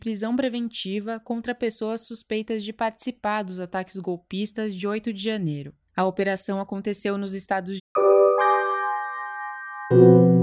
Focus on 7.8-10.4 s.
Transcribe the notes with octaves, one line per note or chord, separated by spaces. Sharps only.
G4 B4 D5 D6 D#6
G#5 C6 D6 G6 A#6
B2 F3 C4 F#4 B4